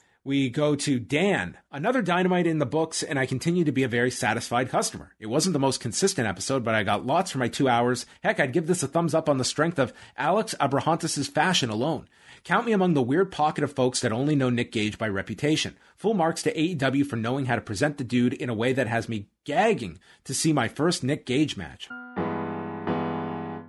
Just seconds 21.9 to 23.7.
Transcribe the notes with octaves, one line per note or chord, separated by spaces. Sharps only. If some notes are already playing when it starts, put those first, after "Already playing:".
Already playing: B3 F6
G2 E3 G#3 B3
G2 E3 G#3 B3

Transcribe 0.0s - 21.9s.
we go to Dan. Another dynamite in the books, and I continue to be a very satisfied customer. It wasn't the most consistent episode, but I got lots for my two hours. Heck, I'd give this a thumbs up on the strength of Alex Abrahantes' fashion alone. Count me among the weird pocket of folks that only know Nick Gage by reputation. Full marks to AEW for knowing how to present the dude in a way that has me gagging to see my first Nick Gage match.